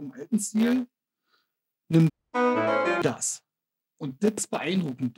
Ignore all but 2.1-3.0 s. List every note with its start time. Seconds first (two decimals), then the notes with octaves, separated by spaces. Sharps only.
2.35 B3 D#4
2.55 A2 E4
2.67 C#4 C5
2.84 F3 G3 F4